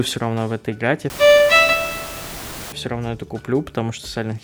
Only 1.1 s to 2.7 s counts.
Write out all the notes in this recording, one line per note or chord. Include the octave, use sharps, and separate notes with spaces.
D5
E5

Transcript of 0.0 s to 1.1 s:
все равно в это играть, я